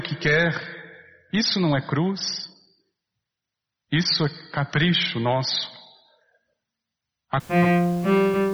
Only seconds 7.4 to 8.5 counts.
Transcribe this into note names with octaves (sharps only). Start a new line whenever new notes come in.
F3
G3